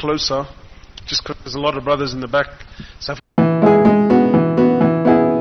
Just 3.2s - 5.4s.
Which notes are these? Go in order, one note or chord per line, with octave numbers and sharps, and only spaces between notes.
E3
G#3 E4 G#4
G#3
B3 F#4
E3
B3 F#4
E3
B3 E4 G#4